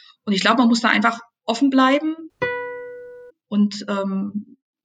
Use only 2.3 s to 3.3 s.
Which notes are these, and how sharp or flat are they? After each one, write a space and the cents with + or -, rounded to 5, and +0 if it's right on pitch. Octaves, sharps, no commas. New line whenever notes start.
B4 -10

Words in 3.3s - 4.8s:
und ähm,